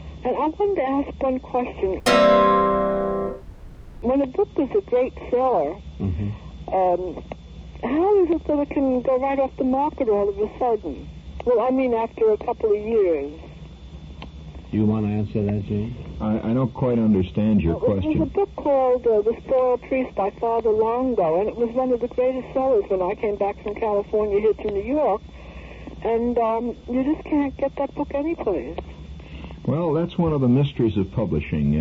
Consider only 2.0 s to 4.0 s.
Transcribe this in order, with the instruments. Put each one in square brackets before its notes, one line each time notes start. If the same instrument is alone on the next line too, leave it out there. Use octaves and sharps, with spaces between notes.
[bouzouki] E3 G3 A#3 C4